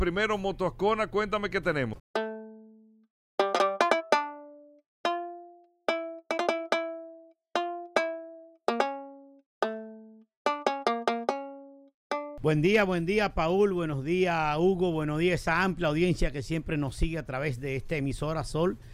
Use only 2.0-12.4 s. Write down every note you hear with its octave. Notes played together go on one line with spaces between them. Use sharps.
A3
G3
F3
G3
F4
E4
D4
F4
E4
E4
F4
E4
E4
F4
E4
A#3
C#4
A3
D4
C#4
A#3
A#3
C#4
D4